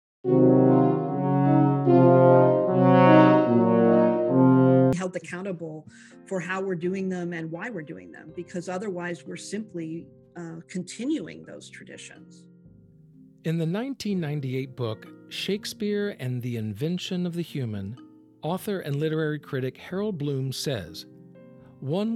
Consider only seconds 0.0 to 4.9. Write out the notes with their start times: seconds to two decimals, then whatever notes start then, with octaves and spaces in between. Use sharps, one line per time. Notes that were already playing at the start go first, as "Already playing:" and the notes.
0.25 C3 D#3 F#3 F#4
0.66 F4
1.06 C#3 F#3
1.46 D#4
1.86 C3 F3 F4
2.26 D#4
2.66 C3 F#3
3.07 D#4
3.47 A#2 F#3
3.87 D#4
4.27 C3 F3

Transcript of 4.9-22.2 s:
held accountable for how we're doing them and why we're doing them, because otherwise we're simply uh, continuing those traditions. In the 1998 book Shakespeare and the Invention of the Human, author and literary critic Harold Bloom says, "One